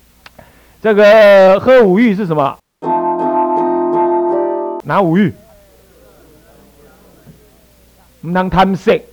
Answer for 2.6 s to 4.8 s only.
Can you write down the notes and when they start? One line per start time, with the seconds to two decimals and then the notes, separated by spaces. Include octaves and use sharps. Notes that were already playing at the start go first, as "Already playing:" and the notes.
2.82 F3 A3 C4 D#4
3.19 F3 A3 C4 D#4
3.56 F3 A3 C4 D#4
3.92 F3 A3 C4 D#4
4.29 D#4 G4 D5